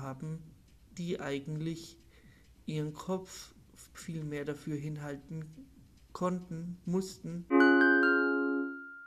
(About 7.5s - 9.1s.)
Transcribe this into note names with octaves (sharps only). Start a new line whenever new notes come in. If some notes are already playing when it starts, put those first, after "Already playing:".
Already playing: C#4 F4 G#4
F#6
G6
F6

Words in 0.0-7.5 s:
haben, die eigentlich ihren Kopf viel mehr dafür hinhalten konnten, mussten,